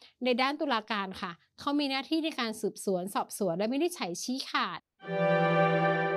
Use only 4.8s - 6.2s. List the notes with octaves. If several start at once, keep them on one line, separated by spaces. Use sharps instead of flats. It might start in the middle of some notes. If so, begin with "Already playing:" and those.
E3 F3 G4 D5 G5